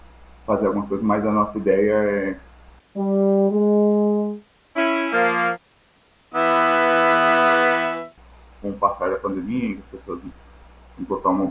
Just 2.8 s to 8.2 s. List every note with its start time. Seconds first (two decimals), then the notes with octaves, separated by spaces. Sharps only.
2.96 G3
3.50 G#3
4.76 C#4 E4
5.13 F3 A#3
6.34 E3 B3 E5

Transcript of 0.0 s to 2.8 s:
fazer algumas coisas, mas a nossa ideia é,